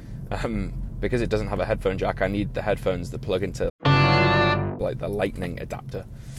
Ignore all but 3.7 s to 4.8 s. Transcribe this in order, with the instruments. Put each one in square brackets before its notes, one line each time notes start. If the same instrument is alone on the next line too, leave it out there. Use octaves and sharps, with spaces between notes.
[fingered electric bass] G1 [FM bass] C#3 [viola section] E3 F#3 F4 [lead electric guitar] D4